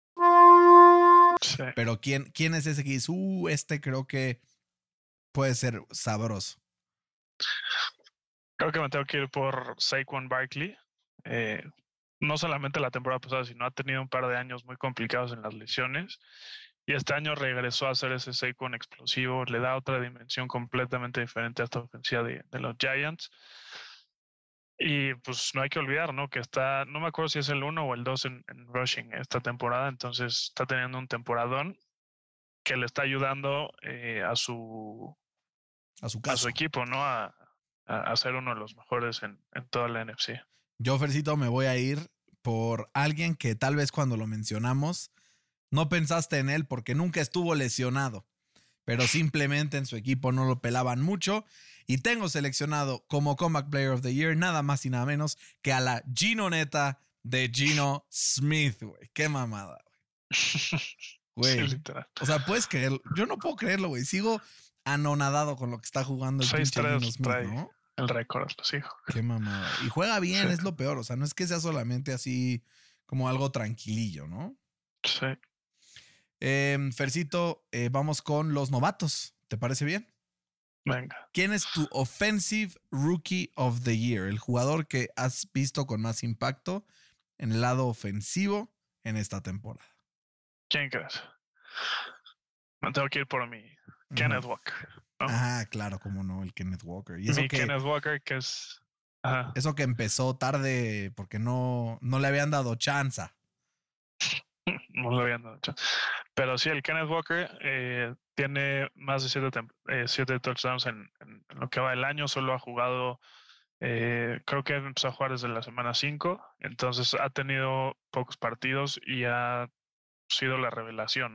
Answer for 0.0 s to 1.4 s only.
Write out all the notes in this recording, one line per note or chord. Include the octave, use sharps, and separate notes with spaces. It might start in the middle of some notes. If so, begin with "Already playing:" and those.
F4